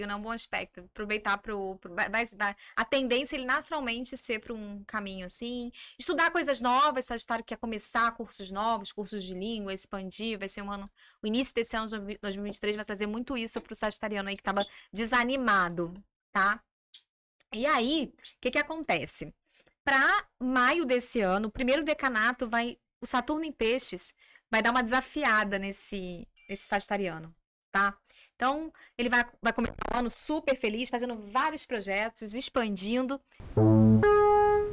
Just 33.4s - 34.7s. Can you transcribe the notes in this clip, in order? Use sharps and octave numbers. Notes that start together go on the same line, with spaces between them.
A2
G#4